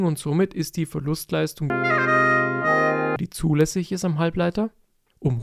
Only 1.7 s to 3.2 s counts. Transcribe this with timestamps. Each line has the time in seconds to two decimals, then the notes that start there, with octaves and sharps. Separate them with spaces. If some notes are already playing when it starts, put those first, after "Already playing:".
Already playing: C3 G#3 F4
1.83 F5
1.91 D#5
1.98 C5
2.07 D#5
2.63 D#2 D#3 C4 F4 G#4 D#5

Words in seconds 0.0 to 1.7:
und somit ist die Verlustleistung,